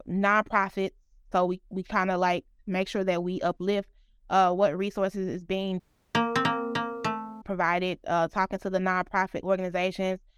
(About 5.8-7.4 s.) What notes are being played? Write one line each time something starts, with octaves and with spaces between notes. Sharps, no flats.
A#3
C4
A#3
A#3
A3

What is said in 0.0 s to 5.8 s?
nonprofits. So we, we kind of like make sure that we uplift uh, what resources is being